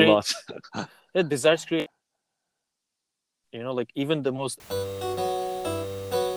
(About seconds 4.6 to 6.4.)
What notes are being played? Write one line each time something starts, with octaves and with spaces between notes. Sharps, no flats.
G2 B4
F#4
F#3 B3
G2 E4
F#3 B3 B4